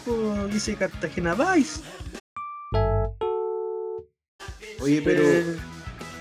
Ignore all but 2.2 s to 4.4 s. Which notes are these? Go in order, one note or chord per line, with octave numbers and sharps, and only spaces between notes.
D6
G#1 G2 A4 E5 G#5
F#4 A4